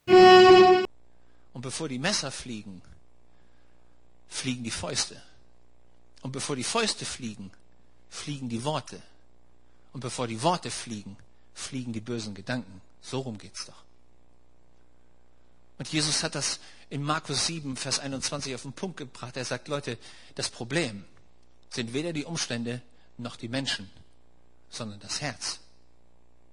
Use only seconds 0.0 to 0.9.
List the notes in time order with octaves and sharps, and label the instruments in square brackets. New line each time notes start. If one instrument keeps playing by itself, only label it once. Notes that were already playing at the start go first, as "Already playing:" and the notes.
[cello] F#4